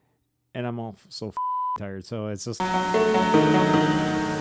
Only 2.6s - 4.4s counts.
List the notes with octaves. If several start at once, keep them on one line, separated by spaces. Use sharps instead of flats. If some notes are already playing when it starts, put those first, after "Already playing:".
Already playing: F#3
F#3
A3
F#3
D#3
F#3
D#3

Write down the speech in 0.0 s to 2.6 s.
and I'm all so f- tired. So it's just